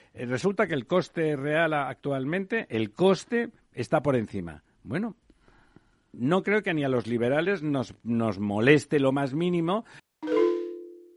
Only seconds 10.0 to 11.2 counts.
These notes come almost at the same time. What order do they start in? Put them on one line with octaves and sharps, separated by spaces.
D#4 B4 A4 F4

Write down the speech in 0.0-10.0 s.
Eh, resulta que el coste real actualmente, el coste está por encima. Bueno, no creo que ni a los liberales nos, nos moleste lo más mínimo